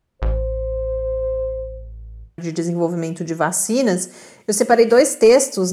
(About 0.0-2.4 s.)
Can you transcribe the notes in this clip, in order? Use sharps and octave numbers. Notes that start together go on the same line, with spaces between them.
A1 C5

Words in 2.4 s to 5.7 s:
de desenvolvimento de vacinas. Eu separei dois textos